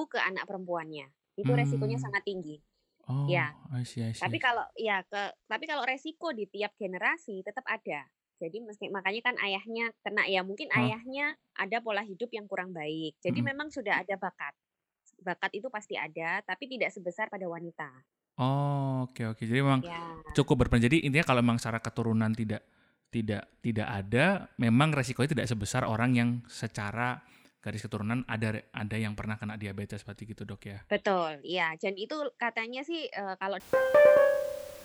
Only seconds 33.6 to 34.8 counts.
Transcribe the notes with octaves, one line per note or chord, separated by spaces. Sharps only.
C5
D5
C5
C#5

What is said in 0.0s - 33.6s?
ke anak perempuannya, itu hmm. resikonya sangat tinggi. Oh, ya. I see, I see. Tapi kalau ya ke tapi kalau resiko di tiap generasi tetap ada. Jadi meski makanya kan ayahnya kena ya mungkin huh? ayahnya ada pola hidup yang kurang baik. Jadi hmm. memang sudah ada bakat. Bakat itu pasti ada, tapi tidak sebesar pada wanita. Oh, oke okay, oke. Okay. Jadi memang ya. cukup berperan. Jadi intinya kalau memang secara keturunan tidak tidak tidak ada, memang resikonya tidak sebesar orang yang secara garis keturunan ada ada yang pernah kena diabetes seperti gitu dok ya. Betul, iya. Dan itu katanya sih uh, kalau